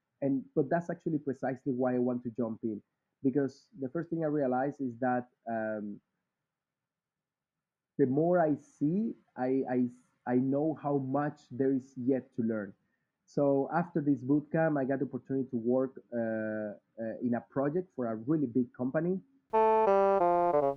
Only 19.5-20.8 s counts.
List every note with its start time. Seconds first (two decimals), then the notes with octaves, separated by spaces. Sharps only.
19.54 A3
19.86 G3
20.20 F3
20.53 D3
20.62 C#3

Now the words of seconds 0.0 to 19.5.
and but that's actually precisely why I want to jump in because the first thing I realize is that um, the more I see, I, I I know how much there is yet to learn. So after this boot camp, I got the opportunity to work uh, uh, in a project for a really big company,